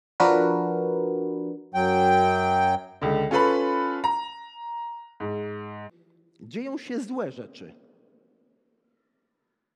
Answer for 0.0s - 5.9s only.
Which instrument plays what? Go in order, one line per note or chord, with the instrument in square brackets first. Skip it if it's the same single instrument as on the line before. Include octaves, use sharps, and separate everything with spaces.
[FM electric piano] F3 D4 F#4 A#4 B4
[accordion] F#2 F#3 G5
[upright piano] C#2 D3
C#4 F4 A4 B4 B5
A#5
G#2